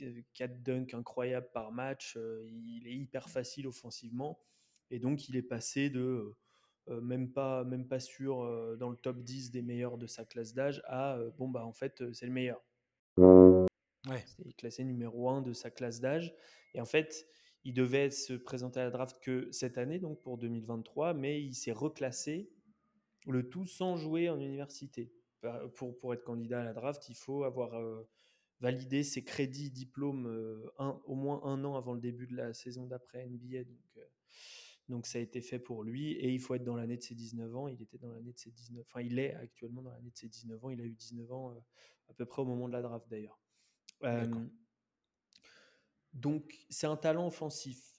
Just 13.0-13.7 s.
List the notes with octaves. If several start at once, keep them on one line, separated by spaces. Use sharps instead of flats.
F#2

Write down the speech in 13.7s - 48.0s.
Ouais. C'est classé numéro 1 de sa classe d'âge. Et en fait, il devait se présenter à la draft que cette année, donc pour 2023, mais il s'est reclassé le tout sans jouer en université. Pour, pour être candidat à la draft, il faut avoir euh, validé ses crédits, diplômes euh, un, au moins un an avant le début de la saison d'après NBA. Donc, euh, donc ça a été fait pour lui et il faut être dans l'année de ses 19 ans. Il était dans l'année de ses 19 Enfin, il est actuellement dans l'année de ses 19 ans. Il a eu 19 ans à peu près au moment de la draft d'ailleurs. donc c'est un talent offensif.